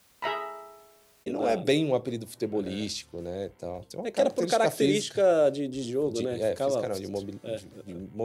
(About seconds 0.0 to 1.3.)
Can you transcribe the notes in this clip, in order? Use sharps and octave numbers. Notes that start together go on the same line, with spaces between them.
G#4 E5 A#5 B5